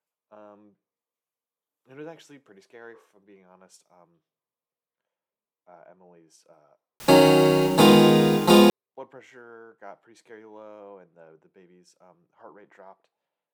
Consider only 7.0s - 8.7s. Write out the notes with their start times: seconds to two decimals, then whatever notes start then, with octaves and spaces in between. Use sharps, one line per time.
7.08 D#3 F#3 C#4
7.78 D#3 G#3 B3 F4
8.48 F3 G#3 B3 F4